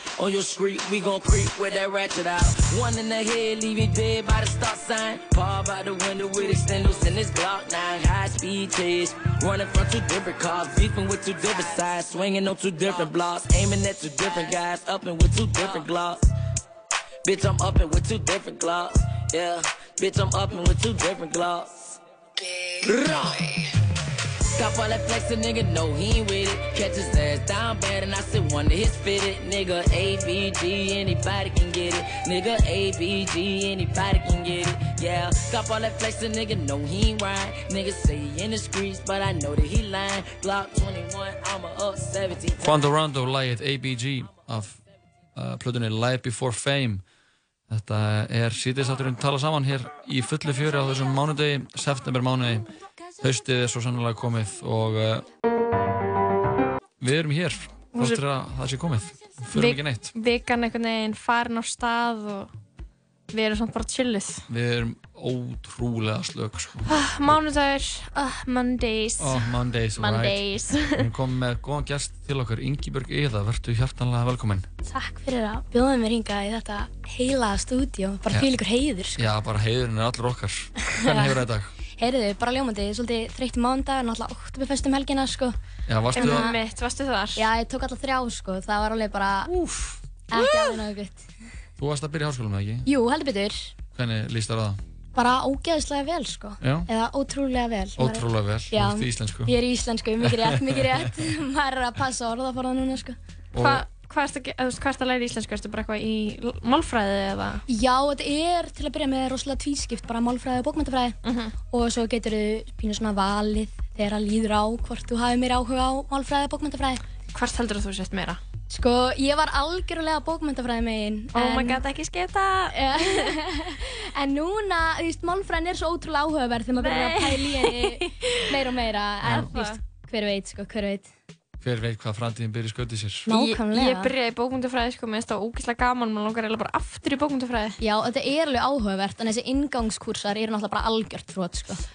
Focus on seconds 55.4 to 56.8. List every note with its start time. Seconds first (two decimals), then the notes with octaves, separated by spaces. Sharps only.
55.44 A#3
55.58 A#3
55.72 G2
55.86 G2
56.00 G3
56.15 G3
56.29 G3
56.44 C2
56.58 C4